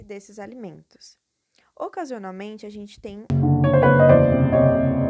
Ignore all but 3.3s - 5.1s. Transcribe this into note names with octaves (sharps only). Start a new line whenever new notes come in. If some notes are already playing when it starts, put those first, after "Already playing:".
Already playing: F#1 C#3
D3
D3 C#5
C5
B4 C#5
F#1
D#5
E2 C5 D5
C3
C3 C#5 D#5
C3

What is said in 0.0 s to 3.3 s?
desses alimentos. Ocasionalmente, a gente tem